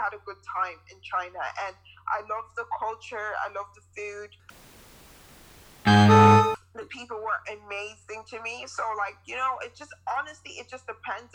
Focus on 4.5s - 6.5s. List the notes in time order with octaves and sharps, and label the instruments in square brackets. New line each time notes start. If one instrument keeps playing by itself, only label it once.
[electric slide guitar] G#2 [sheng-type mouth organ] G#5 G6
[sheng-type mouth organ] A4 D#6